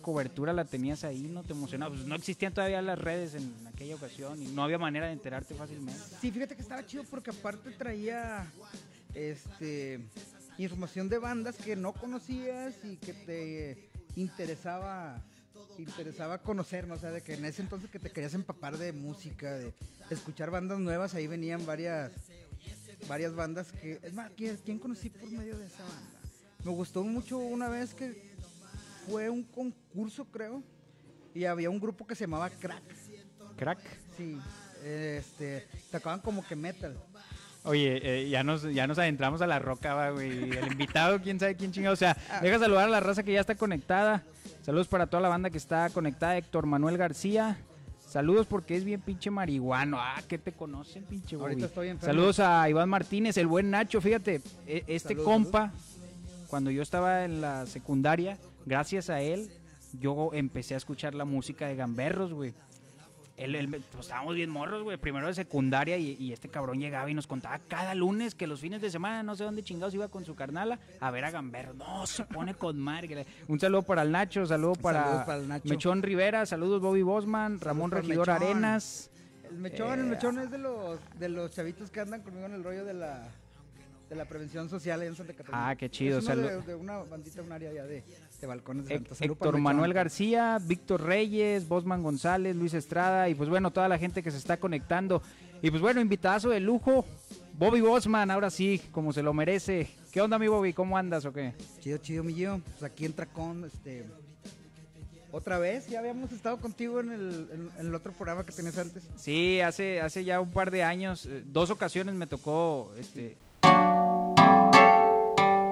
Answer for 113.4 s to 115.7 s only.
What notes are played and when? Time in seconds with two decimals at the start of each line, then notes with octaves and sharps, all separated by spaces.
113.63 F#3 A#3 D4 F#4
114.37 F2 G3 A#3 E4
114.73 G4 A4 C#5 E5 F5
115.37 G3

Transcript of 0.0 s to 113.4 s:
cobertura la tenías ahí, no te emocionaba. Pues no existían todavía las redes en aquella ocasión y no había manera de enterarte fácilmente. Sí, fíjate que estaba chido porque aparte traía este información de bandas que no conocías y que te interesaba interesaba conocer, ¿no? O sea, de que en ese entonces que te querías empapar de música, de escuchar bandas nuevas, ahí venían varias varias bandas que es más, ¿quién, quién conocí por medio de esa banda? Me gustó mucho una vez que fue un concurso, creo, y había un grupo que se llamaba Crack. Crack. Sí, este, tocaban como que metal. Oye, eh, ya nos ya nos adentramos a la roca, güey. El invitado, quién sabe quién chingado. O sea, deja saludar a la raza que ya está conectada. Saludos para toda la banda que está conectada. Héctor Manuel García. Saludos porque es bien pinche marihuano. Ah, que te conocen, pinche Bobby. Ahorita estoy enfermo. Saludos a Iván Martínez, el buen Nacho. Fíjate, e- este Saludos, compa, cuando yo estaba en la secundaria, gracias a él, yo empecé a escuchar la música de Gamberros, güey. Él, él pues, estábamos bien morros, güey, primero de secundaria y, y este cabrón llegaba y nos contaba cada lunes que los fines de semana, no sé dónde chingados iba con su carnala a ver a Gamberro. No, se pone con madre. Un saludo para el Nacho, saludo para, Saludos para el Nacho. Mechón Rivera, saludos Bobby Bosman, Ramón Regidor. Arenas. El mechón, el Eh, mechón es de los de los chavitos que andan conmigo en el rollo de la de la prevención social en Santa Catarina. Ah, qué chido, Es uno de, una bandita, un área ya de, de balcones de Santa. Salud Héctor el Manuel. García, Víctor Reyes, Bosman González, Luis Estrada y pues bueno, toda la gente que se está conectando. Y pues bueno, invitadazo de lujo, Bobby Bosman, ahora sí, como se lo merece. ¿Qué onda mi Bobby? ¿Cómo andas o qué? Chido, chido, mi Gio. Pues aquí entra con este otra vez, ya habíamos estado contigo en el, en- en el otro programa que tenías antes. Sí, hace, hace ya un par de años, eh, dos ocasiones me tocó este,